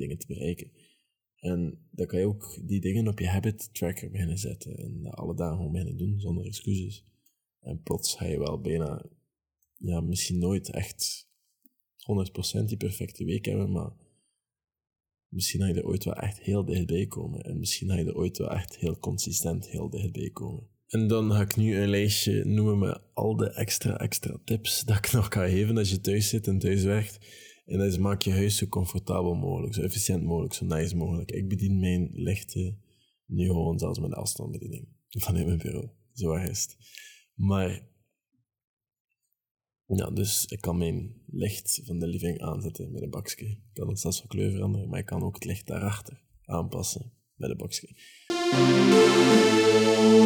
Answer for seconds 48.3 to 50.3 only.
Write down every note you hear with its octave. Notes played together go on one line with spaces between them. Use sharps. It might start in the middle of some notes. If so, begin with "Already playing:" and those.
Already playing: F4
C3 G3
A4
A2 A3 A4